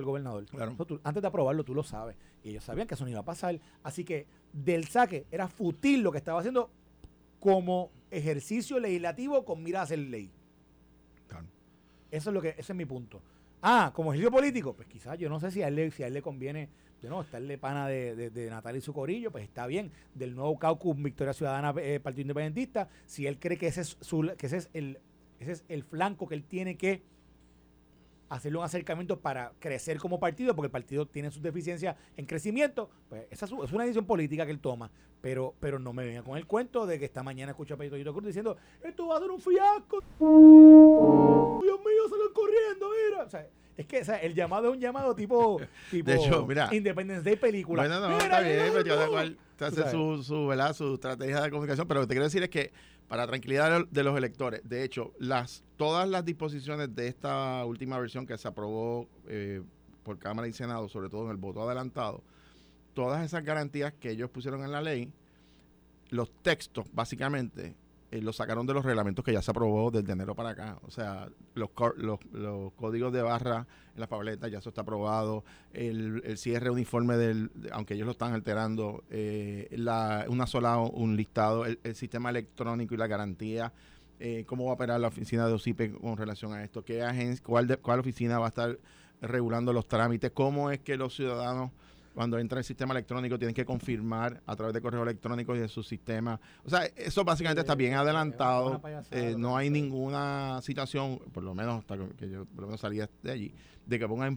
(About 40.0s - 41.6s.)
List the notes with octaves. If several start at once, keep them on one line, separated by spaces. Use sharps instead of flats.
D#4
C#3 G3 A#3 D4 A4 A#4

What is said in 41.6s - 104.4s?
Dios mío, salgan corriendo, mira. O sea, es que o sea, el llamado es un llamado tipo, tipo de hecho, mira, Independence Day película. Bueno, no, está bien, pero cada cual hace su, su, ¿verdad? su estrategia de comunicación, pero lo que te quiero decir es que para tranquilidad de los electores, de hecho, las todas las disposiciones de esta última versión que se aprobó eh, por Cámara y Senado, sobre todo en el voto adelantado, todas esas garantías que ellos pusieron en la ley, los textos básicamente eh, los sacaron de los reglamentos que ya se aprobó desde enero para acá. O sea, los, los, códigos de barra en las papeletas ya eso está aprobado, el, cierre uniforme del, aunque ellos lo están alterando, eh, la, una sola un listado, el, sistema electrónico y la garantía. Eh, cómo va a operar la oficina de OCIPE con relación a esto, qué agencia, cuál, cuál oficina va a estar regulando los trámites, cómo es que los ciudadanos cuando entra el sistema electrónico tienen que confirmar a través de correo electrónico y de su sistema. O sea, eso básicamente está bien adelantado. Eh, no hay ninguna situación, por lo menos hasta que yo por lo menos salía de allí, de que ponga en